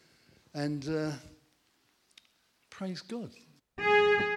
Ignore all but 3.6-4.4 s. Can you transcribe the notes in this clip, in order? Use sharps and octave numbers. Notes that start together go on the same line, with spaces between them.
G#4